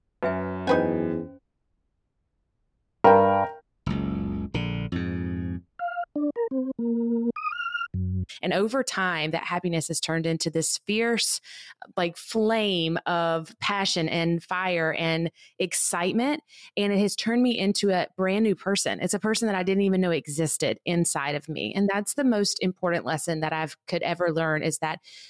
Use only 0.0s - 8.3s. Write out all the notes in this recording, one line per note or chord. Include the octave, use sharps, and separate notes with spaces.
F#2 B4 E5 G#5
E2 C#4 D#4 B4 C5 G5 G#5
G2 A#4 G5
F#1 C#2
A#1 D3
F2 G#2
F5
D4
A#4
C4
A#3
D#6
F6
F#2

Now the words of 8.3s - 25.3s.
And over time, that happiness has turned into this fierce, like flame of passion and fire and excitement. And it has turned me into a brand new person. It's a person that I didn't even know existed inside of me. And that's the most important lesson that I've could ever learn is that